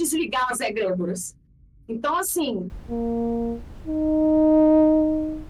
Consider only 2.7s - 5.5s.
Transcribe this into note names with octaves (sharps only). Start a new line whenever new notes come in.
A#3
D#4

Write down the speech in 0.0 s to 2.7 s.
desligar as egrégoras. Então, assim,